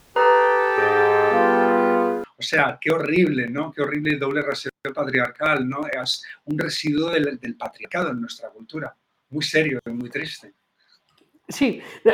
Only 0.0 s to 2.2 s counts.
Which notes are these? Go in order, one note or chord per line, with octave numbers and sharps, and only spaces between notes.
G4 A4 B4 A#5 D#6
G#2 G#4 G6 A6
G3 B3 F4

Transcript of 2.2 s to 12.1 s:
O sea, qué horrible, ¿no? Qué horrible doble rasero patriarcal, ¿no? Es un residuo del patriarcado en nuestra cultura. Muy serio y muy triste. Sí,